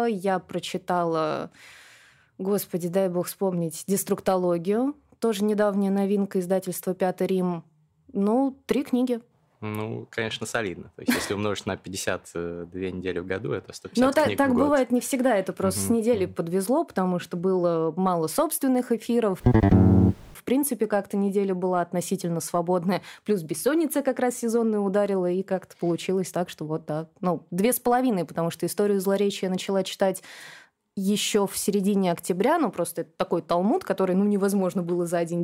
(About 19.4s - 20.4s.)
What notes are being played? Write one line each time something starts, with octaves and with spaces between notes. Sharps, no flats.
B2
A2
G2
F#2 A2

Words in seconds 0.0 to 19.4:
Я прочитала, господи, дай бог вспомнить, деструктологию. Тоже недавняя новинка издательства «Пятый Рим». Ну, три книги. Ну, конечно, солидно. То есть, если умножить на 52 недели в году, это 150 Но так, так бывает не всегда. Это просто угу, с недели угу. подвезло, потому что было мало собственных эфиров.